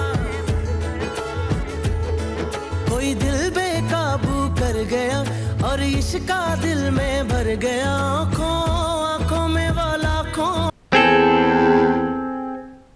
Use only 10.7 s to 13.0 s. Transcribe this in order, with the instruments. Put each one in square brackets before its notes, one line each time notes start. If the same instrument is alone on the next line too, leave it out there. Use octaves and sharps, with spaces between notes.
[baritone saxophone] E2 [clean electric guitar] C4 G#4 A4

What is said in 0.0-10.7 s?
कोई दिल बेकाबू कर गया और इश्का दिल में भर गया। आँखों आँखों में वो लाखों